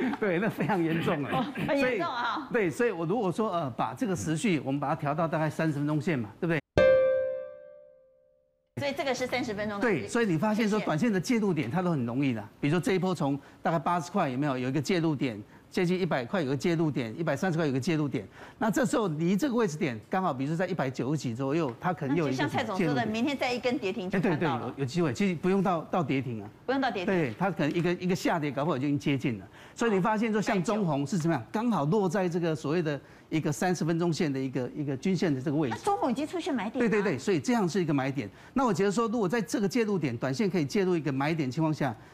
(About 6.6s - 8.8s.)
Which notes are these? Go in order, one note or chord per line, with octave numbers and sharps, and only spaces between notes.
C5 D5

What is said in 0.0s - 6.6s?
对，那非常严重了。很严重啊。对，所以我如果说呃，把这个时序我们把它调到大概三十分钟线嘛，对不对？